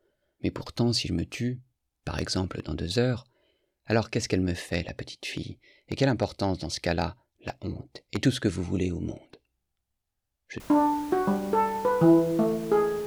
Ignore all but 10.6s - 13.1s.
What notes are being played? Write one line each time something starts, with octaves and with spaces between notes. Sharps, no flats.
D4
F#4
G3
A4
B4
E3
A3
G#4